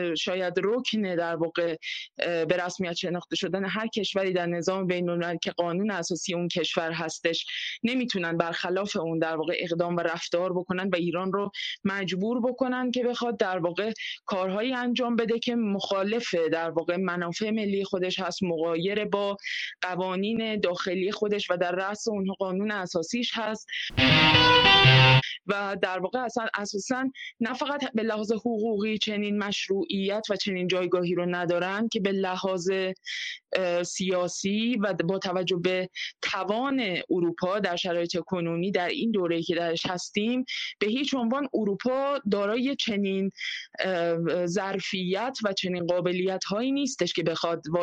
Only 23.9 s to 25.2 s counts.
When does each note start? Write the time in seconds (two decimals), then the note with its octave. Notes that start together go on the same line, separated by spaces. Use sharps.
23.99 C3
24.11 D#3
24.35 B4
24.65 G4
24.84 C3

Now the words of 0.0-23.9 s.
شاید رکن در واقع به رسمیت شناخته شدن هر کشوری در نظام بین که قانون اساسی اون کشور هستش نمی‌تونن برخلاف اون در واقع اقدام و رفتار بکنن و ایران رو مجبور بکنن که بخواد در واقع کارهایی انجام بده که مخالف در واقع منافع ملی خودش هست مغایر با قوانین داخلی خودش و در رأس اون قانون اساسیش هست